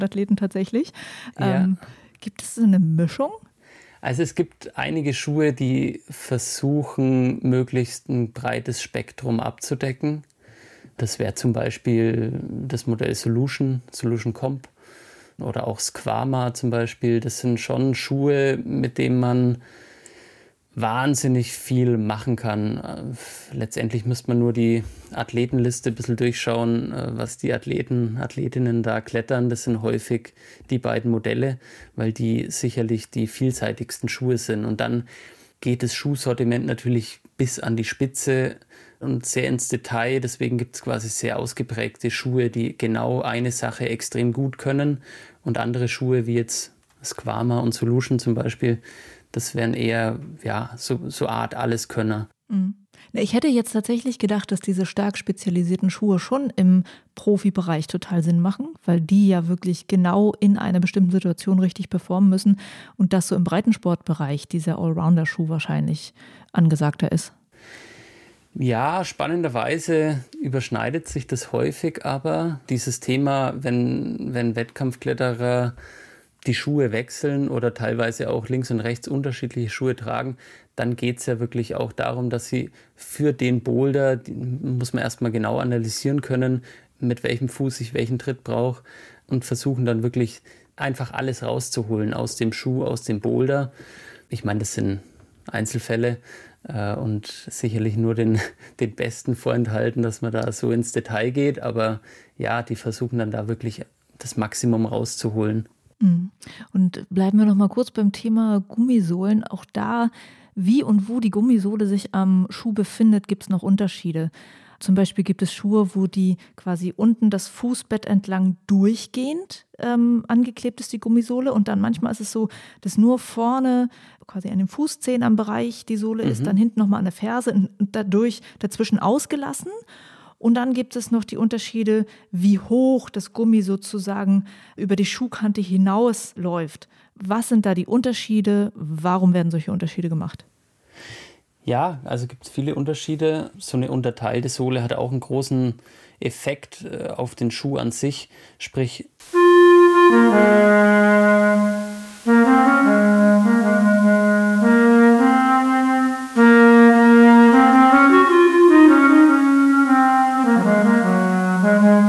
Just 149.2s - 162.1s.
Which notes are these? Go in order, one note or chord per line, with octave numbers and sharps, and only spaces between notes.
F4
F4
A#3
G#3
A#3
C4
C#4
G#3
A#3
G#3
G#3
G#3
A#3
C4
A#3
A#3
C4
C4
C#4
F#4
F#4
F4
F4
D#4
C#4
D#4
C#4
C#4
C4
C4
A#3
F#3
G#3
A#3
F#3
G#3
G#3